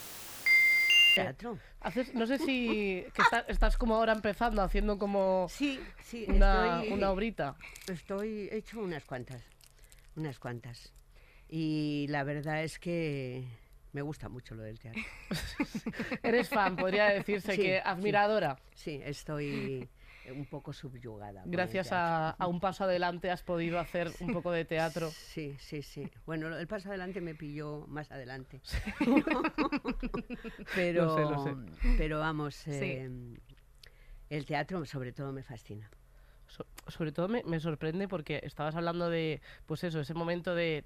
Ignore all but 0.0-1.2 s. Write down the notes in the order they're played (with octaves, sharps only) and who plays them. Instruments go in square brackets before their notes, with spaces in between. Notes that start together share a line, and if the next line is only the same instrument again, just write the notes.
[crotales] C7
F7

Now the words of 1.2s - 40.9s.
teatro. Haces, no sé si que está- estás como ahora empezando haciendo como Sí, sí, una, estoy, una obrita. estoy he hecho unas cuantas, unas cuantas. Y la verdad es que me gusta mucho lo del teatro. Eres fan, podría decirse Sí, que sí. admiradora. Sí, estoy un poco subyugada. Gracias a, a un paso adelante has podido hacer un poco de teatro. Sí, sí, sí. Bueno, el paso adelante me pilló más adelante. pero, Lo sé, lo sé. pero vamos, eh, el teatro sobre todo me fascina. So- sobre todo me, me sorprende porque estabas hablando de, pues eso, ese momento de